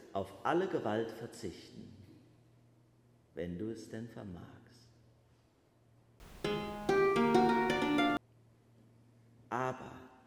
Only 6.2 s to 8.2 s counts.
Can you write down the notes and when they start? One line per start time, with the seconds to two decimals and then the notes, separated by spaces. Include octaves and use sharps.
6.44 G#3
6.89 G4
7.16 A#3
7.34 F#4
7.49 A#4
7.70 D5
7.82 D4
7.98 F5